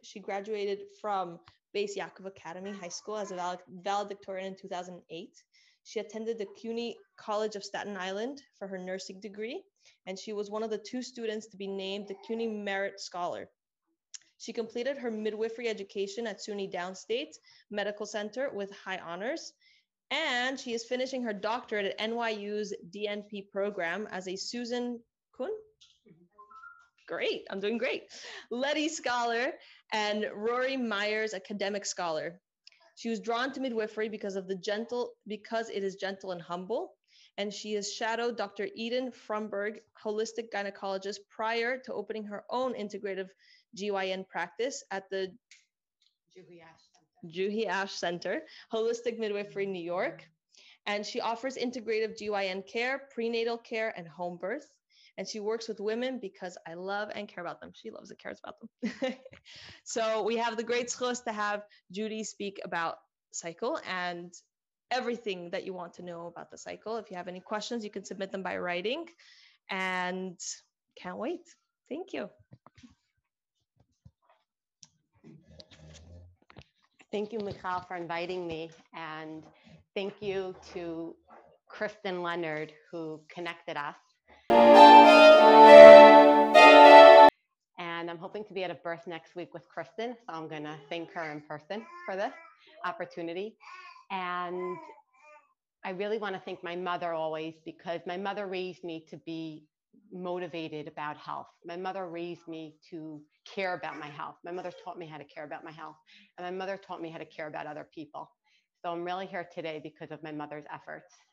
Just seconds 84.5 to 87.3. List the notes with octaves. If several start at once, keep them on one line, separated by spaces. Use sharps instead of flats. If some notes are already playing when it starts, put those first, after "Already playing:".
Already playing: A#3 D4 F4 G#4
G5 A5
D#5 F5
A3 D4 F#4 A4
D5 E5
D4 F#4 A4 D#5 F5
D5 E5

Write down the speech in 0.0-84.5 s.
She graduated from Beis Yaakov Academy High School as a valedictorian in 2008. She attended the CUNY College of Staten Island for her nursing degree, and she was one of the two students to be named the CUNY Merit Scholar. She completed her midwifery education at SUNY Downstate Medical Center with high honors, and she is finishing her doctorate at NYU's DNP program as a Susan Kuhn great. I'm doing great. Letty Scholar and Rory Meyers Academic Scholar. She was drawn to midwifery because of the gentle, because it is gentle and humble. And she has shadowed Dr. Eden Fromberg, holistic gynecologist, prior to opening her own integrative GYN practice at the Juhi Ash Center. Juhi Ash Center, Holistic Midwifery, New York. And she offers integrative GYN care, prenatal care, and home birth and she works with women because I love and care about them. She loves and cares about them. so we have the great schos to have Judy speak about cycle and everything that you want to know about the cycle. If you have any questions, you can submit them by writing and can't wait. Thank you. Thank you, Michal, for inviting me. And thank you to Kristen Leonard, who connected us.